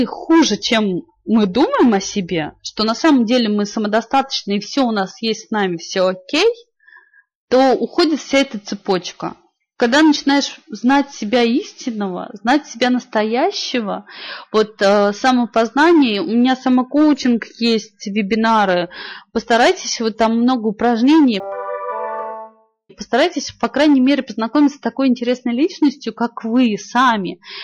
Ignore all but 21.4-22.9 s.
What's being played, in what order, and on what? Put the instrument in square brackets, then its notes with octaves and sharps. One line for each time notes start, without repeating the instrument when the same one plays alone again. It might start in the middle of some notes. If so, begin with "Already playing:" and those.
Already playing: [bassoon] G3
[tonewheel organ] B4 D5
[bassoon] A3
[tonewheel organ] B4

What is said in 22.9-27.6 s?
постарайтесь, по крайней мере, познакомиться с такой интересной личностью, как вы сами,